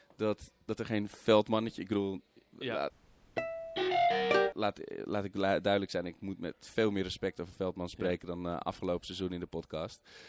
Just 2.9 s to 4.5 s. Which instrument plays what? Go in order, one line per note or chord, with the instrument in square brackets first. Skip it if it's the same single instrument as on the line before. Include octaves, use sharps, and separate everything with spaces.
[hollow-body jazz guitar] E5
[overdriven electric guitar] F#4 G5
F5 F#5
A#4 F#5
[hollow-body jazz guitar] G4 D5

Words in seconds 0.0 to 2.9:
dat, dat er geen veldmannetje... Ik bedoel, Ja.